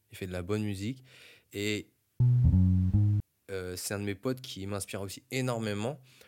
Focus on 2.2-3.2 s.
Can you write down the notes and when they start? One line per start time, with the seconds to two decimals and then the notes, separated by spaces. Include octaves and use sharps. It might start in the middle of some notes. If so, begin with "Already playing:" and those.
Already playing: B2
2.44 E2
2.53 F#2
2.94 G#2